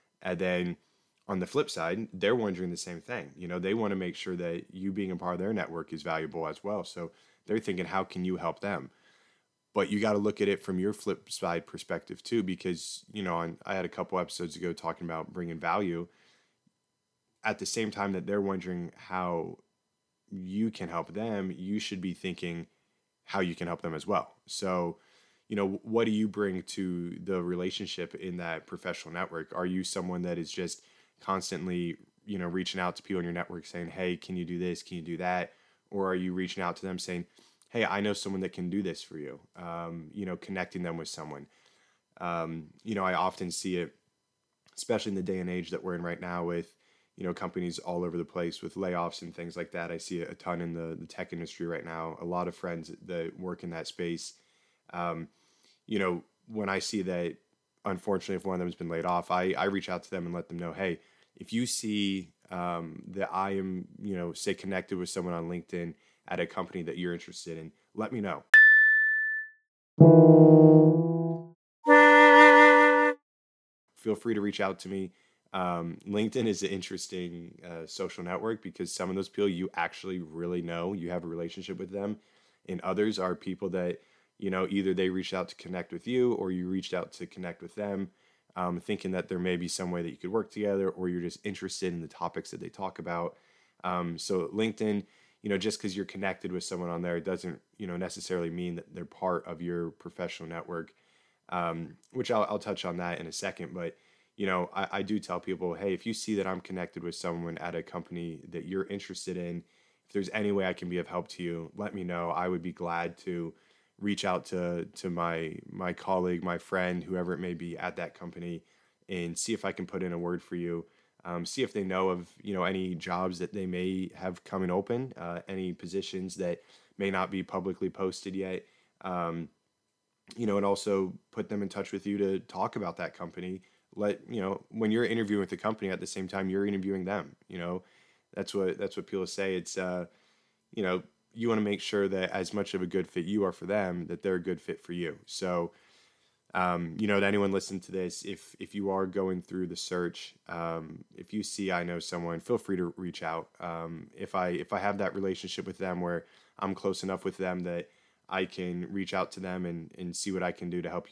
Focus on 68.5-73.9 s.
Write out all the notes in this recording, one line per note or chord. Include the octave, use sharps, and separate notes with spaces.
A6
D#3 E3 F4 B4
D4 B4 A#5